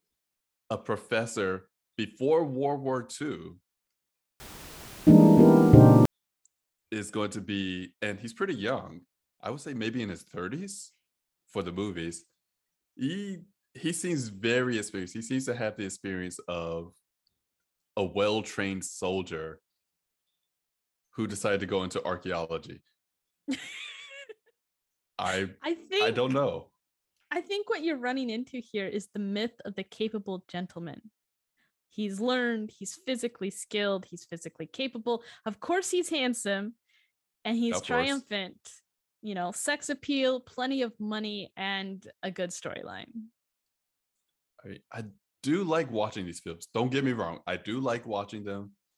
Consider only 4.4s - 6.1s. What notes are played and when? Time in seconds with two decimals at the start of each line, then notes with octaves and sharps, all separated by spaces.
5.07 E3 G3 G#3 A#3 D4 D#4
5.37 B3 C#4 E4 G4 A#4
5.73 A#2 C#3 D4 D#4 G4 C5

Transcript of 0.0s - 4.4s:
a professor before World War II